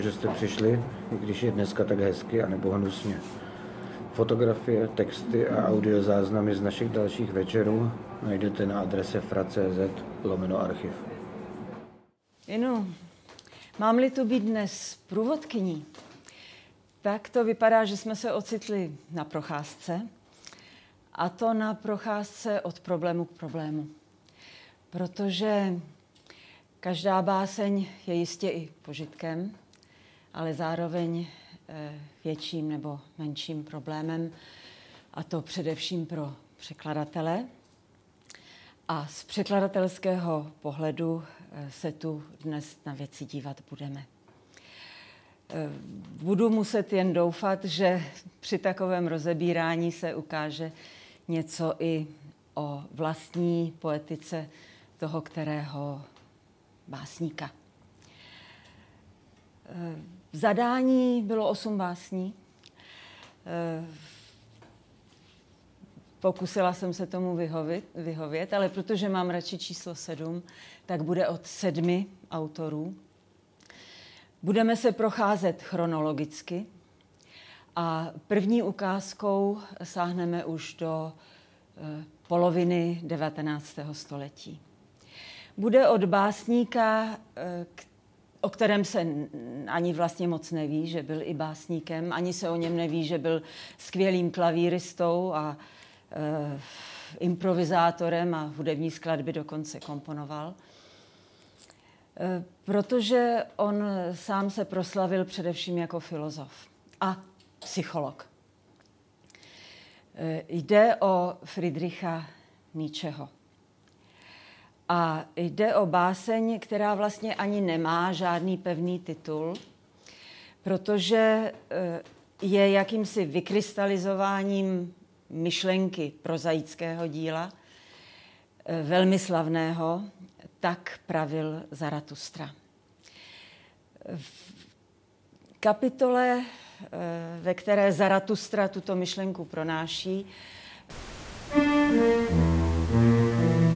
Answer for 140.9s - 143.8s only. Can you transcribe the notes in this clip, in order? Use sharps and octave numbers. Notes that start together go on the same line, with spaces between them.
D4
A#3
E2
A#2
E3